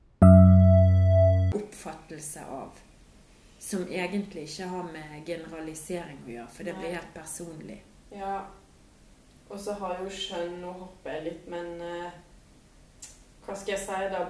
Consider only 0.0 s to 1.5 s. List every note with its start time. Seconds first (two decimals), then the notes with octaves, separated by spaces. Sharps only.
0.22 F#2 E5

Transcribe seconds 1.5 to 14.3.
oppfattelse av. Som egentlig ikke har med generalisering å gjøre, for det blir helt personlig. Ja. Og så har jo skjønn Nå hopper jeg litt, men eh, hva skal jeg si, da?